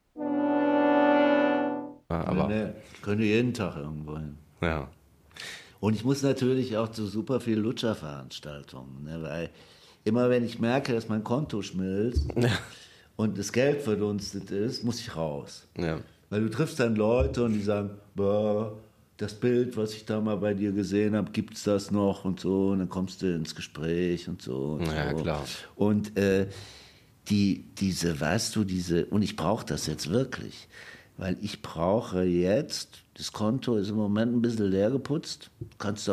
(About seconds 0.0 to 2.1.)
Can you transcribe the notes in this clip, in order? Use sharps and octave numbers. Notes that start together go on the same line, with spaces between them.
E2 B2 B3 C#4 D4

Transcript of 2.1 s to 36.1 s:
Aber nee, nee, ich könnte jeden Tag irgendwo hin. ja. Und ich muss natürlich auch zu super viel Lutscherveranstaltungen, ne, weil immer wenn ich merke, dass mein Konto schmilzt und das Geld verdunstet ist, muss ich raus. Ja. Weil du triffst dann Leute und die sagen, boah, das Bild, was ich da mal bei dir gesehen habe, gibt's das noch und so, und dann kommst du ins Gespräch und so. Und Ja, so. klar. Und äh, die, diese, weißt du, diese, und ich brauche das jetzt wirklich, weil ich brauche jetzt, das Konto ist im Moment ein bisschen leer geputzt, kannst du